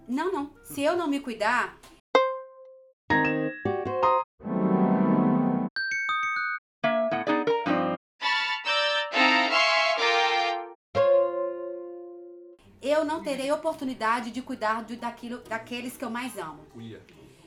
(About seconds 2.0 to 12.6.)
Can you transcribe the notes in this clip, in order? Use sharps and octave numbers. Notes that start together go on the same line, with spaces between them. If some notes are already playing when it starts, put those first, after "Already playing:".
C5
D#3 C4 A#5 G#6 A#6
E7
F#4 G4 D5
F#4 C5
A#5 C6 D#6
D#3 F#3 G3 A3 B3 C4
G6
C#7
D#6
C#7
F#6
A#3 E5
A2 B3 F#5
B3 D#4 G#4 D5
A#4 A#5
G2 F3 C4 D#4 D5
A5 B5 C#6 F6 A6
D5 A#5 E6 G6 A6
C4 D#4 E4 A4 F5 A#5
E5 F5 G#5 C6 C#6 F6
F4 A4 A#4 G5 D6
F4 C5 C#5